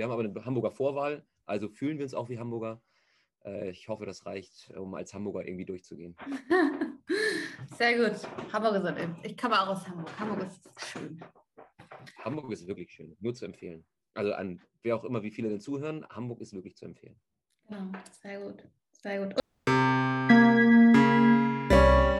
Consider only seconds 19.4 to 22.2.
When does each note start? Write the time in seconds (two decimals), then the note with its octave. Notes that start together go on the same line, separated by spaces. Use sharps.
19.67 C3
20.29 A#3 G#6 B6
20.94 C#3
21.70 C2 G3 C#4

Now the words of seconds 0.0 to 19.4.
Wir haben aber eine Hamburger Vorwahl, also fühlen wir uns auch wie Hamburger. Äh, ich hoffe, das reicht, um als Hamburger irgendwie durchzugehen. Sehr gut. Hamburg ist Ich komme auch aus Hamburg. Hamburg ist schön. Hamburg ist wirklich schön, nur zu empfehlen. Also an wer auch immer, wie viele denn zuhören, Hamburg ist wirklich zu empfehlen. Genau, sehr gut. Sehr gut.